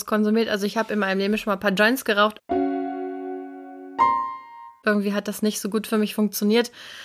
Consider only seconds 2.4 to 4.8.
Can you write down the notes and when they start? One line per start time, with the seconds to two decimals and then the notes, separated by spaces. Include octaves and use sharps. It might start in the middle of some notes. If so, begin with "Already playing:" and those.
2.49 C#4 F#4 F5
3.99 A#5 C6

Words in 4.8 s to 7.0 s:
Irgendwie hat das nicht so gut für mich funktioniert.